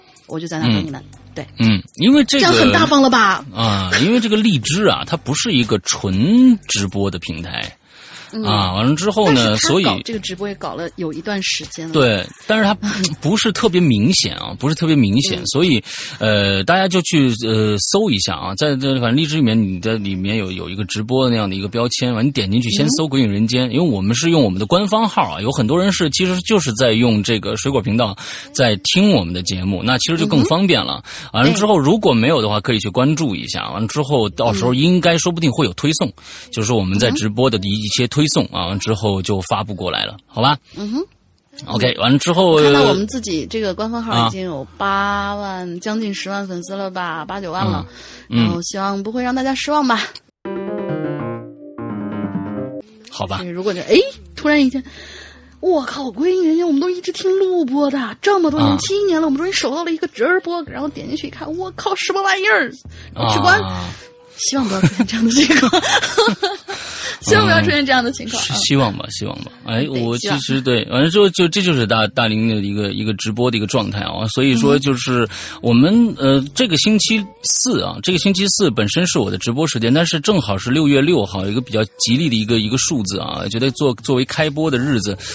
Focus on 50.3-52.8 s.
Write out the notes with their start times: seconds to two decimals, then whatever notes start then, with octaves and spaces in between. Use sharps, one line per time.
50.45 G3 F4
50.56 G3
50.67 G#3 C5 D#5
50.78 G3
50.89 D#3 F4
51.04 D3
51.12 C5 D#5
51.19 A#2
51.34 D4
51.56 G4 D5
51.78 A#2 D4
51.90 G#2
52.01 G#2 G4 D5
52.12 G#2
52.23 G2 D4
52.35 G2
52.46 G#2 G4 C5 D#5
52.57 C3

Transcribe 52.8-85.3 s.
好吧这，如果就哎，突然一天，我靠，归隐人间我们都一直听录播的，这么多年，啊七年了，我们终于守到了一个直播，然后点进去一看，我靠，什么玩意儿？取关，啊，希望不要出现这样的情况，希望不要出现这样的情况。是啊希望吧，希望吧。哎，我其实对，完了之后就这就是大大林的一个一个直播的一个状态啊。所以说就是我们呃这个星期四啊，这个星期四本身是我的直播时间，但是正好是六月六号，一个比较吉利的一个一个数字啊，觉得作作为开播的日子